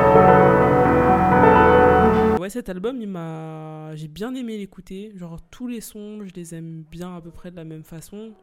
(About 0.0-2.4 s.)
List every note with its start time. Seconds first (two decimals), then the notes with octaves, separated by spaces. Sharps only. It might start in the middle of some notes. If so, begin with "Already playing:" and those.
Already playing: E1 E2 C#3 F#3 A4 C#5 D#5
0.15 F#3 A4
0.28 B4
0.39 E2
0.62 E1 B4
0.85 E2
1.09 F#3
1.31 E1 B4
1.43 A4
1.54 E2 B4
1.78 F#3
2.01 A3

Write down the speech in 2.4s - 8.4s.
ouais, cet album, il m'a, j'ai bien aimé l'écouter. Genre tous les sons, je les aime bien à peu près de la même façon.